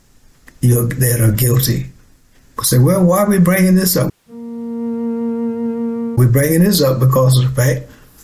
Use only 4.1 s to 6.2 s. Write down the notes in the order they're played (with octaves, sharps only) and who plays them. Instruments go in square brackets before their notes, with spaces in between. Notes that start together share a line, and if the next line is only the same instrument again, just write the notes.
[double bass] A#3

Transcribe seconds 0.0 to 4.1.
You're, that are guilty say, well, why are we bringing this up?